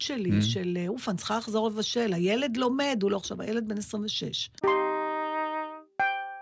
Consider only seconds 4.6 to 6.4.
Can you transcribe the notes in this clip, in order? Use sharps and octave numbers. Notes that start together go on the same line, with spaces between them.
D#4 G4 C6
G5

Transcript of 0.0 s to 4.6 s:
שלי, של אה, אוף, אני צריכה לחזור לבשל, הילד לומד, הוא לא עכשיו, הילד בן 26.